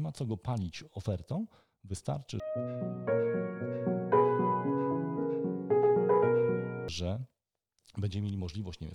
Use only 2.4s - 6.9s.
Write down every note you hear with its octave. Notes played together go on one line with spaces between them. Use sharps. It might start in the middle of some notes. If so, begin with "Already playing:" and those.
Already playing: D#5
B2
F#3
A#2 A#4 C#5
F#3
B2
F#3
B2 G#4 B4
F#3
C#3
E3
C#3 A#4
F#3
B2 G#4
G#4
F#3 A#4
G#4 B4
B2 A#4
F#3